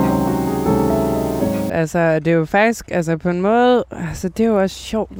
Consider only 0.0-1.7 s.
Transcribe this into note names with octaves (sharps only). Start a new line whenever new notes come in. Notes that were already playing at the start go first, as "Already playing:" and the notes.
Already playing: C#2 C3 D#3 F#3 C#4 C5
C#5
F#4
G#4
C#2 C3 D#3 F#3 C#4 A4
E5
D#5
G#2 F#3 C4 D#4 C#5